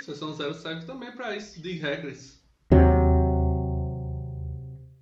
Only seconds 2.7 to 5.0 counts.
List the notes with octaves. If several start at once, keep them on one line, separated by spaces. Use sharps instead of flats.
D#2 C3 F#3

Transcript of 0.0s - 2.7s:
Sessão zero serve também para isso, de regras,